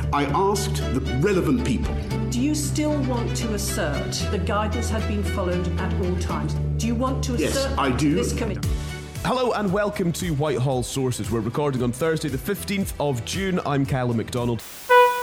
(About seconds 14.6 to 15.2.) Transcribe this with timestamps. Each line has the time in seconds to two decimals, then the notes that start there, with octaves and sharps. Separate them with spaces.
14.90 B4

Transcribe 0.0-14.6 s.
I asked the relevant people. Do you still want to assert the guidance had been followed at all times? Do you want to Yes, assert I do. this committee? Hello and welcome to Whitehall Sources. We're recording on Thursday, the 15th of June. I'm Calum McDonald.